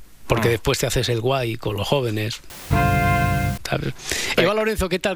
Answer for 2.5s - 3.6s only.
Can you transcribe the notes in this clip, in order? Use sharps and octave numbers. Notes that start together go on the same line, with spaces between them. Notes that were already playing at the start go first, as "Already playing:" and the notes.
F#1 B1 G2 D3 F4 C5